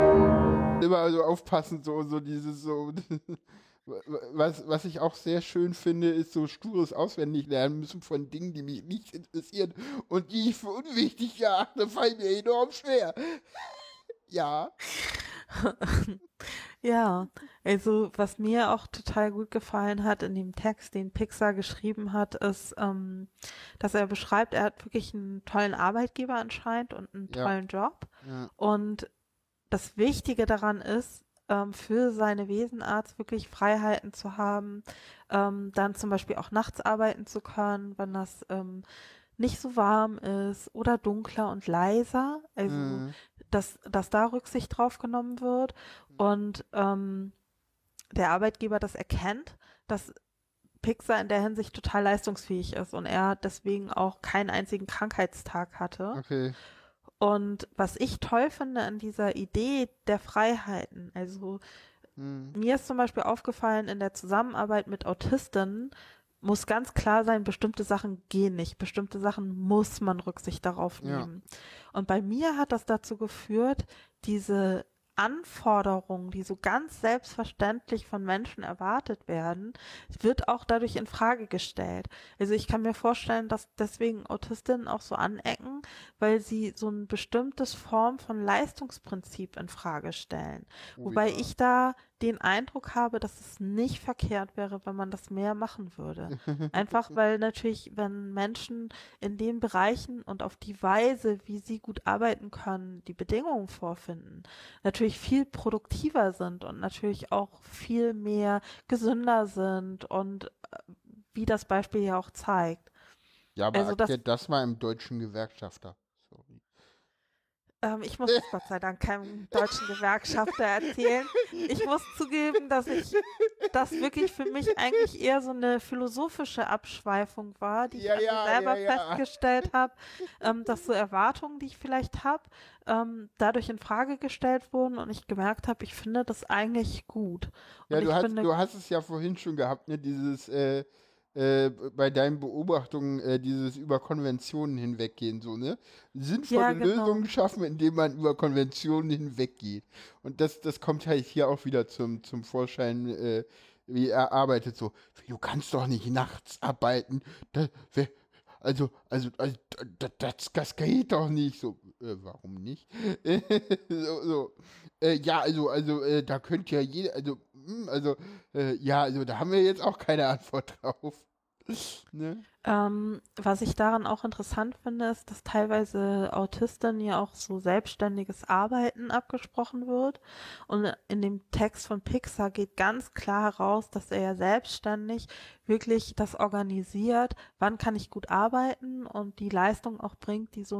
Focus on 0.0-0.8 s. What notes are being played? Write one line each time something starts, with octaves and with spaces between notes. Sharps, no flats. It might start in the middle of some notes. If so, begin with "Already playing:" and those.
Already playing: D#2 D#4 G4
F1
D#3